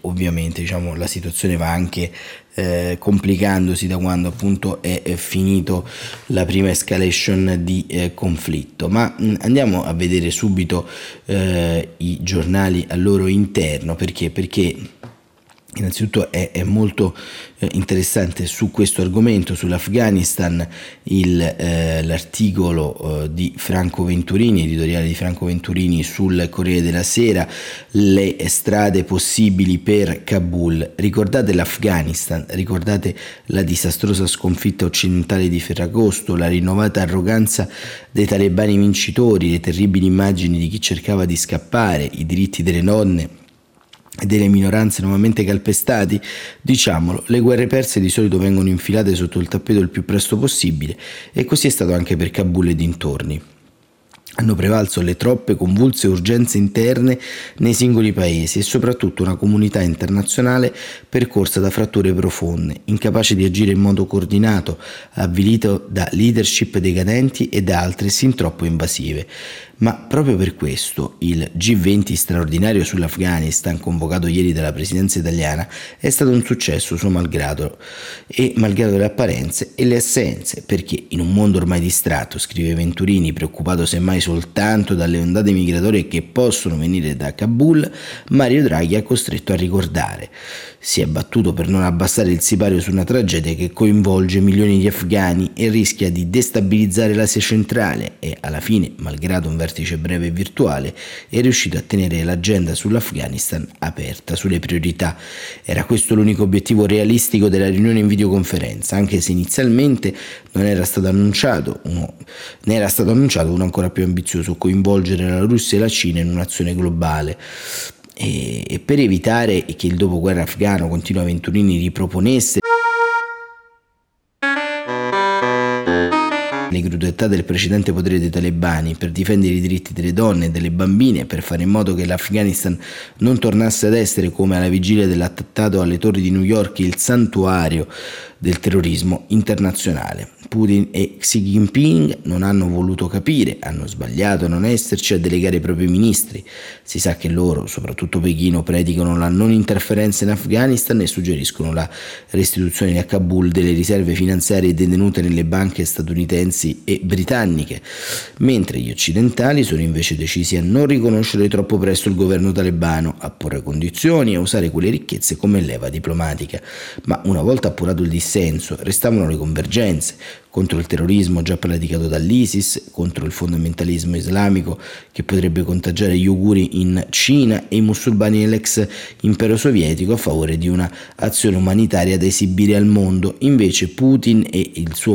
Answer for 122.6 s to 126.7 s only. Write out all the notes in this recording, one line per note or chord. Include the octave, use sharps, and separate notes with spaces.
A#4
C#4
D4
B2
G3
B2
F2
D#4
D4
C#3